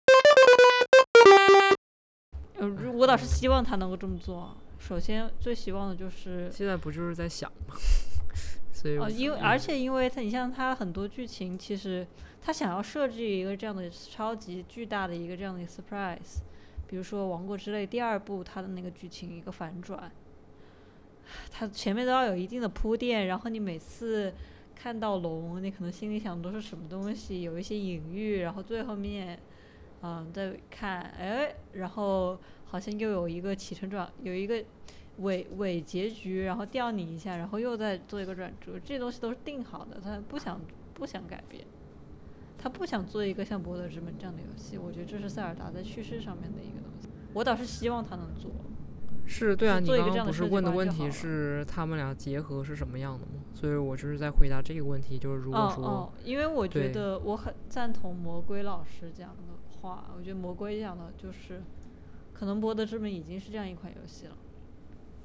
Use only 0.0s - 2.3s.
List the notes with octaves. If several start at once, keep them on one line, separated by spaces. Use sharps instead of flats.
C5
D5
C5
B4
B4
C5
A#4
G4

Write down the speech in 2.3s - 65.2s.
呃，如我倒是希望他能够这么做。首先，最希望的就是现在不就是在想吗？所以哦，因为嗯而且因为他，你像他很多剧情，其实 他想要设置一个这样的超级巨大的一个这样的一个 surprise，比如说《王国之泪》第二部它的那个剧情一个反转，它前面都要有一定的铺垫，然后你每次看到龙，你可能心里想的都是什么东西，有一些隐喻，然后最后面，嗯，再看，哎，然后好像又有一个起承转，有一个尾尾结局，然后吊你一下，然后又再做一个转折，这些东西都是定好的，他不想不想改变，他不想做一个像《博德之门》这样的游戏，我觉得这是塞尔达在叙事上面的一个东西，我倒是希望他能做。是对啊，你刚刚不是问的问题是他们俩结合是什么样的吗？所以我就是在回答这个问题，就是如果说，哦哦，因为我觉得我很赞同魔鬼老师讲的话，我觉得魔龟讲的就是，可能《博德之门》已经是这样一款游戏了。